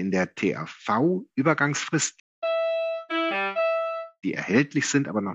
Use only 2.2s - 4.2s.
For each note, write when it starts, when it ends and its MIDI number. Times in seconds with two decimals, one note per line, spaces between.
2.43 2.98 76
3.10 3.30 64
3.31 3.48 55
3.56 4.00 76